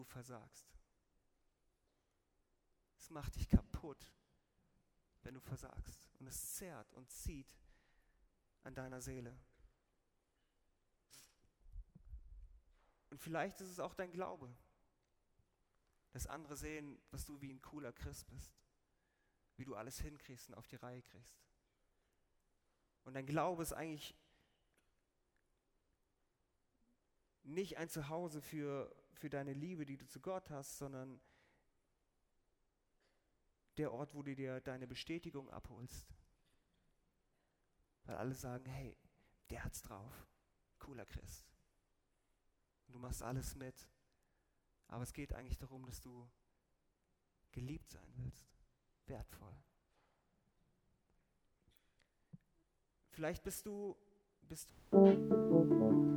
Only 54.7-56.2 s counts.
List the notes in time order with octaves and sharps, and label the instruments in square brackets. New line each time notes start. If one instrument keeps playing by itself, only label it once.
[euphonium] G3 [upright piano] A3
[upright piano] D3
A3
[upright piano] D3 [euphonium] E3
[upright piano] E4
[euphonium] A2
[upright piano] D3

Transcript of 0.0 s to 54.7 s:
versagst. Es macht dich kaputt, wenn du versagst. Und es zerrt und zieht an deiner Seele. Und vielleicht ist es auch dein Glaube dass andere sehen, was du wie ein cooler Christ bist, wie du alles hinkriegst und auf die Reihe kriegst. Und dein Glaube ist eigentlich nicht ein Zuhause für, für deine Liebe, die du zu Gott hast, sondern der Ort, wo du dir deine Bestätigung abholst. Weil alle sagen, hey, der hat's drauf, cooler Christ. Und du machst alles mit aber es geht eigentlich darum, dass du geliebt sein willst, wertvoll. Vielleicht bist du, bist